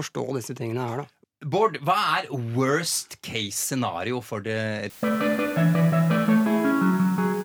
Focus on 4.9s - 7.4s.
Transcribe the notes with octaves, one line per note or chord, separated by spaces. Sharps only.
A3 B4 D5
D4 B4 D5
D4 B4 D5
E3 C#5 E5
E3 B4 D5
E3 C#5 E5
A3 B4 D5
A3 A4 C#5
E4 G#4
C#4
F#3
F#3
F#3 G#4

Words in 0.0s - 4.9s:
forstå disse tingene her, da. Bård, hva er worst case scenario for det